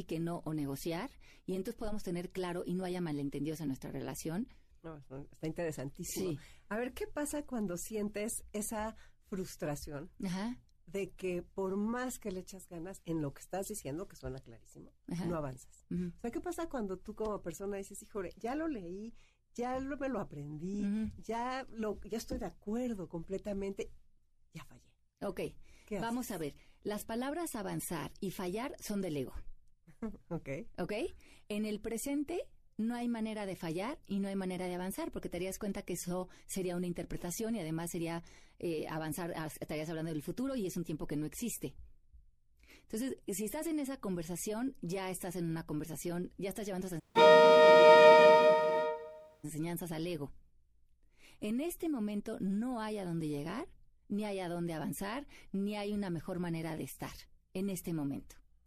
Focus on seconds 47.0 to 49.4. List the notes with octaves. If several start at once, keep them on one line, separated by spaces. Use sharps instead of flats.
A#4 D#5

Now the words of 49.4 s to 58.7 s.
enseñanzas al ego. En este momento no hay a dónde llegar, ni hay a dónde avanzar, ni hay una mejor manera de estar en este momento.